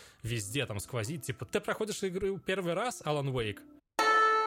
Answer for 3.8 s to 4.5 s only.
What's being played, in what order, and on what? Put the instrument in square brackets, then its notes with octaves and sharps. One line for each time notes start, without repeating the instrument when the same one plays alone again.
[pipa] A4